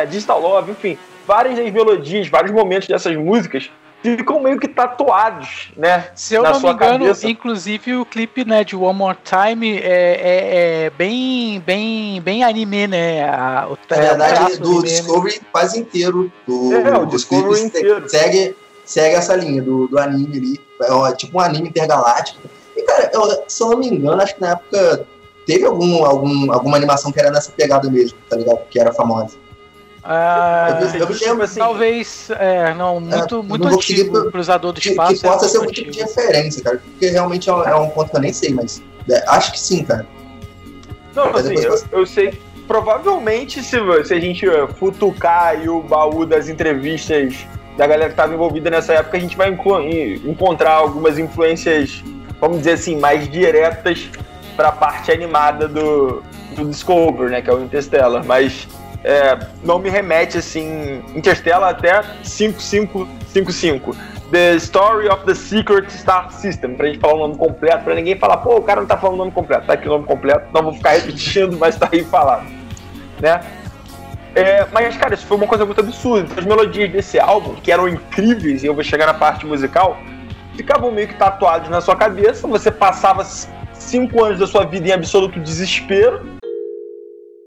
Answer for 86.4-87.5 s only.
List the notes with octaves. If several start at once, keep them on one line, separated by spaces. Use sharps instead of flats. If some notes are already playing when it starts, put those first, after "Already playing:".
F4 G4 G#4 A#4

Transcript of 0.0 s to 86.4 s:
Digital Love, enfim, várias das melodias, vários momentos dessas músicas ficam meio que tatuados, né? Se eu não me engano, cabeça. inclusive o clipe né, de One More Time é, é, é bem, bem, bem anime, né? A, o, Na verdade, do anime, Discovery né? quase inteiro. Do, é, o Discovery inteiro. Segue, segue essa linha do, do anime ali. É tipo um anime intergaláctico. E, cara, eu, se eu não me engano, acho que na época teve algum, algum, alguma animação que era nessa pegada mesmo, tá ligado? Que era famosa. Ah, eu, eu lembro, assim, talvez, é, não, muito, é, muito não antigo, cruzador do espaço. Que, que possa é ser um tipo de referência, cara, porque realmente é um, é um, ponto que eu nem sei, mas é, acho que sim, cara. Não, assim, eu, eu, sei, provavelmente se, se a gente futucar aí o baú das entrevistas da galera que estava envolvida nessa época, a gente vai encontrar algumas influências, vamos dizer assim, mais diretas para a parte animada do, do Discover, né, que é o Interstellar, mas é, não me remete assim. Interstellar até 5555. The Story of the Secret Star System, pra gente falar o nome completo, pra ninguém falar, pô, o cara não tá falando o nome completo, tá aqui o nome completo, não vou ficar repetindo, mas tá aí falado, né? É, mas, cara, isso foi uma coisa muito absurda. As melodias desse álbum, que eram incríveis, e eu vou chegar na parte musical, ficavam meio que tatuadas na sua cabeça. Você passava cinco anos da sua vida em absoluto desespero,